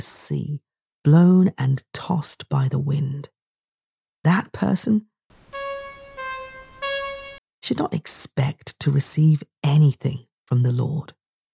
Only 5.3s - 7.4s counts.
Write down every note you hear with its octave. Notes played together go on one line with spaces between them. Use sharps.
C#5
C5
C#5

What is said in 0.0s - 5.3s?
sea, blown and tossed by the wind. That person